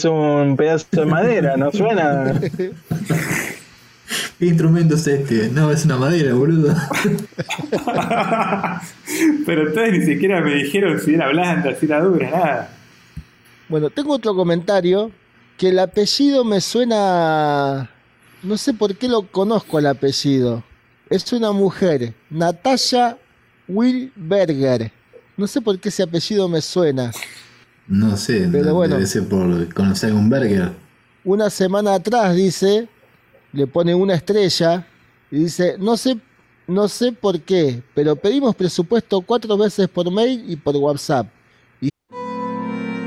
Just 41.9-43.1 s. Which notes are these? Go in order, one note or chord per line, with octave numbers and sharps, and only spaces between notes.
A#2 F#3 A3 C4 B4
A#4